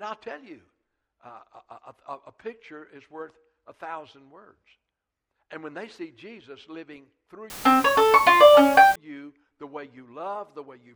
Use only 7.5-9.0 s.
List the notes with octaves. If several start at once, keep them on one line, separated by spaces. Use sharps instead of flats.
C4
C#5
A4
C#6
F4
D5
C#4
G5